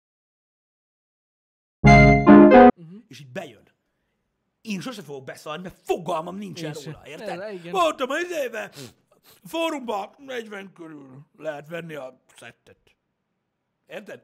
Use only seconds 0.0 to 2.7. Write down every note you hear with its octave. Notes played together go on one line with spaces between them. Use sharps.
A1 C#3 G#3 F5 C7
G#3 D4 F4
B3 G#4 C5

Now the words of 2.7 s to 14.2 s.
Uh-huh. És így bejön. Én sose fogok beszarni, mert fogalmam nincsen Én róla, érted? Igen. Voltam az éve, fórumban 40 körül lehet venni a szettet. Érted?